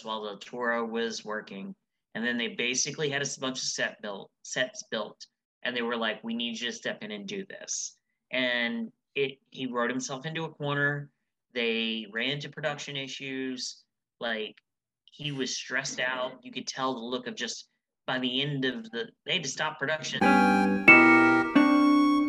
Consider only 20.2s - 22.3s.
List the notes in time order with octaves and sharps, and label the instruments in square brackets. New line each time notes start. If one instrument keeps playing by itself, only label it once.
[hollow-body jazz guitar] G2 B3 C#4 [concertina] G5 G#5
[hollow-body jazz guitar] B2 E4 D#5 [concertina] G4 A#4 [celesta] C#7 E7
[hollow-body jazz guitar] C4 D4 [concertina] C#6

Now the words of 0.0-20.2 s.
while Del Toro was working. And then they basically had a bunch of set built sets built, and they were like, "We need you to step in and do this." And it he wrote himself into a corner. They ran into production issues like he was stressed out. You could tell the look of just by the end of the they had to stop production